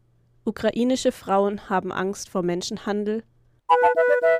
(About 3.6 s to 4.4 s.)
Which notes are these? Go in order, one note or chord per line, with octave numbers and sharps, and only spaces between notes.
B4 G#5 B5
F5 A5
B4 E5
D5
B4 E5